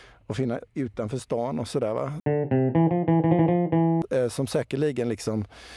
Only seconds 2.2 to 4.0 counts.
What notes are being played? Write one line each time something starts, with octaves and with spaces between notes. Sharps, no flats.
D3
C3
E3
F3
E3
E3
F3
E3
F3
E3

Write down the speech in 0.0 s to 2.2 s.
att finna utanför stan och sådär.